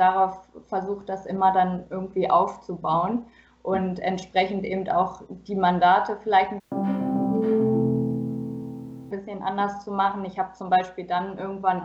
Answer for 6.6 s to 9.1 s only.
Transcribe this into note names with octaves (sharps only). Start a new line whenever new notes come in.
G3
C4
G3
G3
A3
A3
C3
E3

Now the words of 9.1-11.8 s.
bisschen anders zu machen. Ich habe zum Beispiel dann irgendwann